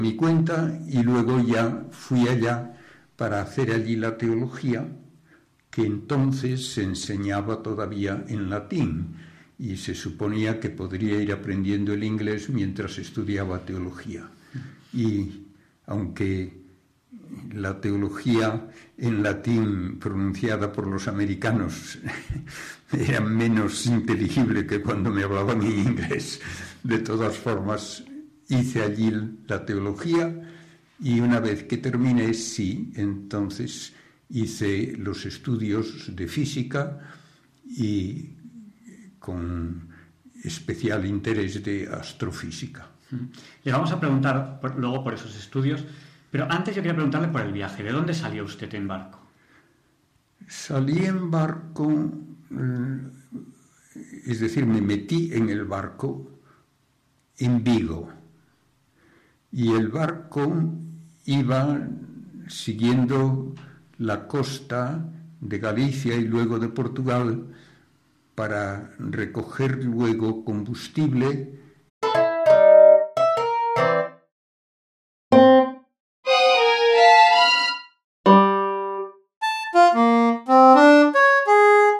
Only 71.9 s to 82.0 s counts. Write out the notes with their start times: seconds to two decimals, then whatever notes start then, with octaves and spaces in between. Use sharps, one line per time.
72.03 A4 B4
72.15 E4
72.46 G3 D#4
73.17 E5
73.37 A#4
73.76 E3 C4 D5
75.32 C4
76.27 C5 F#5 G5 D#6 F#6
76.57 A#4 G#5
76.93 F5 A5 B6
77.34 B5 F6
78.26 G3
79.42 A5
79.75 F4
79.94 A#3
80.48 C4
80.75 D4
81.15 C#5
81.47 G#4